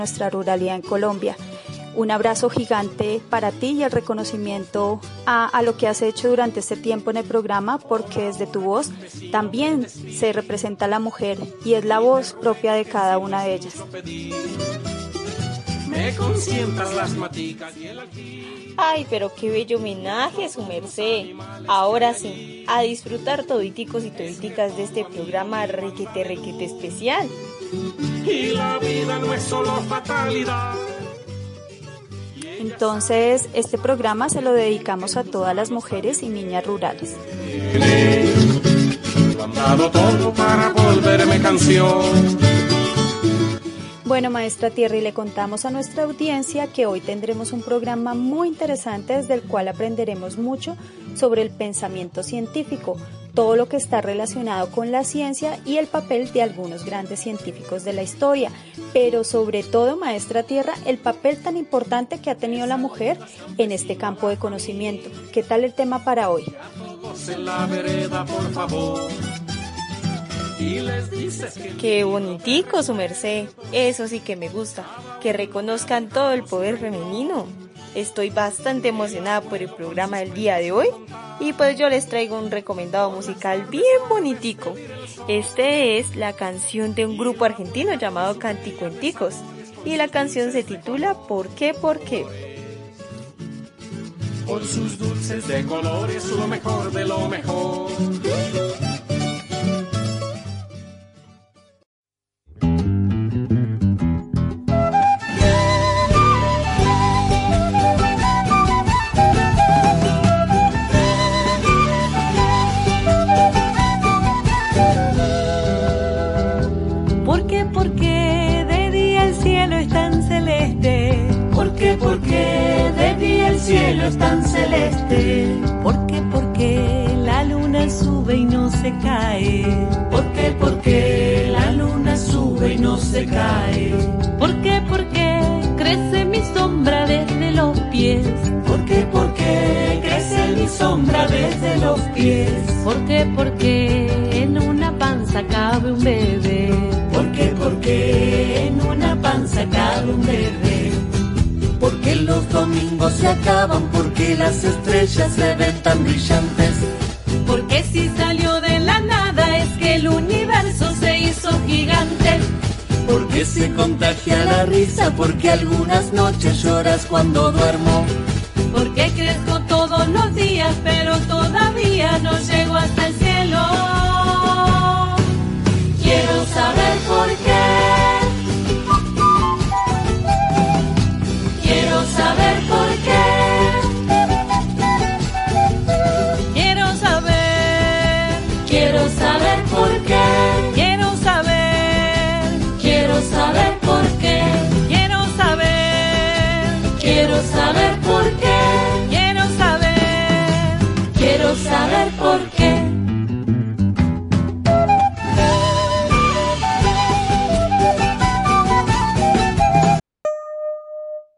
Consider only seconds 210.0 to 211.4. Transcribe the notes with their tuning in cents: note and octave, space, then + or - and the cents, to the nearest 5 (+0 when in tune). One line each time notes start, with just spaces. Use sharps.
D#5 -35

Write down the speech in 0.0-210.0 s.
nuestra ruralidad en Colombia. Un abrazo gigante para ti y el reconocimiento a, a, lo que has hecho durante este tiempo en el programa, porque desde tu voz también se representa la mujer y es la voz propia de cada una de ellas las Ay, pero qué bello homenaje, su merced. Ahora sí, a disfrutar toditicos y toditicas de este programa requete requete especial. Y la vida no es solo fatalidad. Entonces, este programa se lo dedicamos a todas las mujeres y niñas rurales. todo para volverme canción bueno, maestra Tierra, y le contamos a nuestra audiencia que hoy tendremos un programa muy interesante desde el cual aprenderemos mucho sobre el pensamiento científico, todo lo que está relacionado con la ciencia y el papel de algunos grandes científicos de la historia, pero sobre todo, maestra Tierra, el papel tan importante que ha tenido la mujer en este campo de conocimiento. ¿Qué tal el tema para hoy? Qué bonitico su merced, eso sí que me gusta, que reconozcan todo el poder femenino. Estoy bastante emocionada por el programa del día de hoy y pues yo les traigo un recomendado musical bien bonitico. Este es la canción de un grupo argentino llamado Canticuenticos y la canción se titula ¿Por qué? ¿Por qué? Por sus dulces de colores, lo mejor de lo mejor. Porque, porque la luna sube y no se cae. Porque, porque crece mi sombra desde los pies. Porque, porque crece mi sombra desde los pies. Porque, porque en una panza cabe un bebé. Porque, porque en una panza cabe un bebé. Porque los domingos se acaban, porque las estrellas se ven tan brillantes. Porque si salen gigante. Porque se contagia la risa, porque algunas noches lloras cuando duermo. Porque crezco todos los días, pero todavía no llego hasta el cielo. Saber por qué.